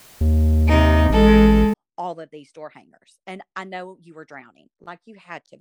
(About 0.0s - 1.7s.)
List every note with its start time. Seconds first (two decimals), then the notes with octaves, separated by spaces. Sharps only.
0.21 D#2
0.67 C3 D#4
1.10 A1 G#3 A4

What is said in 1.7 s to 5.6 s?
all of these door hangers. And I know you were drowning, like you had to.